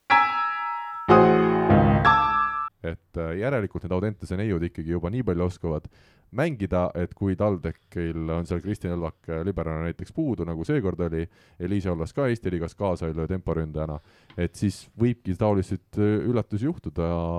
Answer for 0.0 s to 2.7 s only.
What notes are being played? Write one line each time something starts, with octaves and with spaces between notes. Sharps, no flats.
G#5 A#5 E6 G#6 B6 D7
A1 F#4 G#4 C5 F#5 D#6
G#1 C#2 D#3
A5 D6 E6 G#6